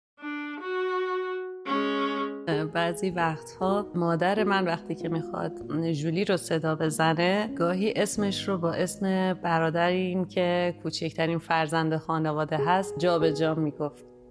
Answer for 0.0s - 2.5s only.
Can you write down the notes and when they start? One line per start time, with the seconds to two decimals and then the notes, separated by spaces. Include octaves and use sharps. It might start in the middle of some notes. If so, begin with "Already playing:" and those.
0.20 D4
0.60 F#4
1.67 G#3 C#4